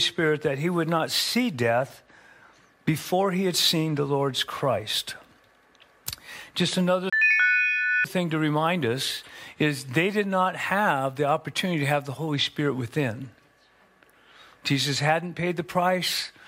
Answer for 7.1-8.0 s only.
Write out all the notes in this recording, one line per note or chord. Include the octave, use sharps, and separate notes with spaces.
A6
D#7
C#7
F#6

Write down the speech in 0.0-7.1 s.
Spirit that he would not see death before he had seen the Lord's Christ. Just another